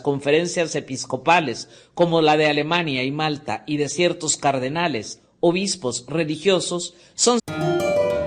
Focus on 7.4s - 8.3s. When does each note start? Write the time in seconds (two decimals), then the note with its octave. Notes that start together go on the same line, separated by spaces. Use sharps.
7.48 D#3
7.61 F4
7.80 D5
7.96 B4
8.10 D#2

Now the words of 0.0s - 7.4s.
conferencias episcopales, como la de Alemania y Malta, y de ciertos cardenales, obispos religiosos son